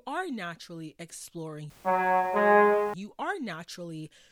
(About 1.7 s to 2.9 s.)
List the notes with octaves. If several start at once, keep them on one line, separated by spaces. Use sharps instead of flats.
F#3
G#3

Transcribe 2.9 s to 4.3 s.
You are naturally